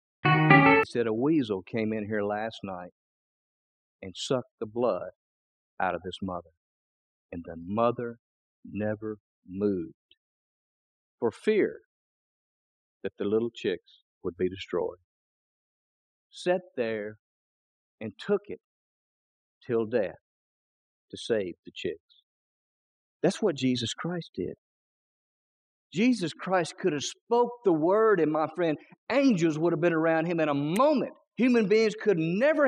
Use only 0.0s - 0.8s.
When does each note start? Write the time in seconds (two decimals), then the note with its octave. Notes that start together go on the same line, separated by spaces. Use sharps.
0.25 D#3 F#4
0.50 C#4 G4
0.66 A4